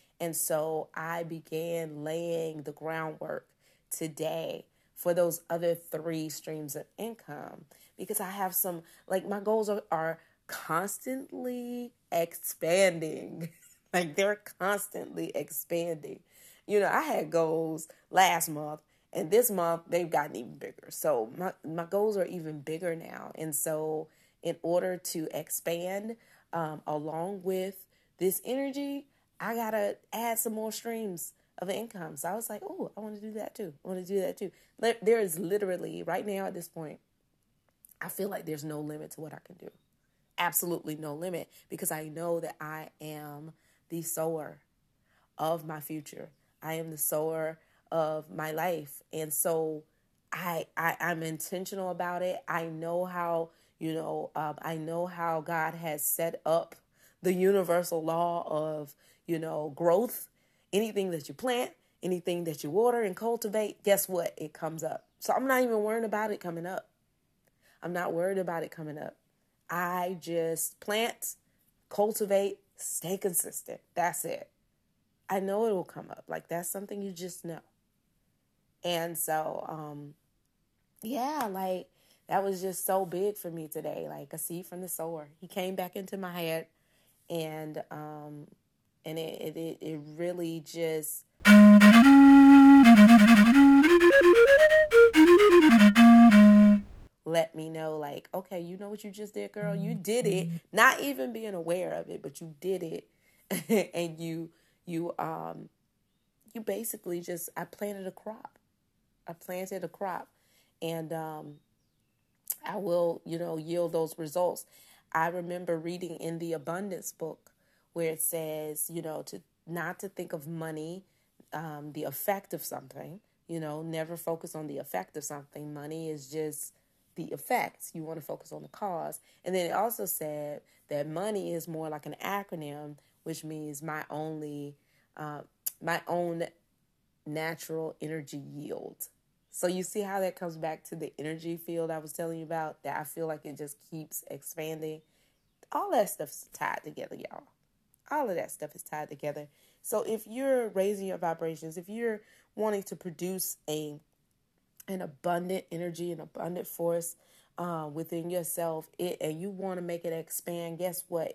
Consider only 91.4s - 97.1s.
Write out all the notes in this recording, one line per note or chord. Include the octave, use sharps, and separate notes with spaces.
G#3
G#3
A#3
C#4
A#3
G#3
A#3
G#3
A#3
G#3
A#3
C#4
D#4
F4
F4
C#5
F4
A#4
C#5
D#5
D#5
A#4
D#4
F4
G#4
F4
D#4
A#3
G#3
A#3
G#3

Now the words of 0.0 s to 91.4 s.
And so I began laying the groundwork today for those other three streams of income because I have some like my goals are, are constantly expanding. like they're constantly expanding. You know, I had goals last month and this month they've gotten even bigger. So my my goals are even bigger now. And so in order to expand um, along with this energy, I gotta add some more streams of income. So I was like, oh, I want to do that too. I want to do that too. There is literally right now at this point, I feel like there's no limit to what I can do. Absolutely no limit because I know that I am the sower of my future. I am the sower of my life. And so I, I I'm intentional about it. I know how, you know, um, I know how God has set up the universal law of, you know, growth. Anything that you plant, anything that you water and cultivate, guess what? It comes up. So I'm not even worrying about it coming up. I'm not worried about it coming up. I just plant, cultivate, stay consistent. That's it. I know it will come up. Like that's something you just know. And so, um, yeah, like that was just so big for me today. Like a seed from the sower. He came back into my head and um and it it it really just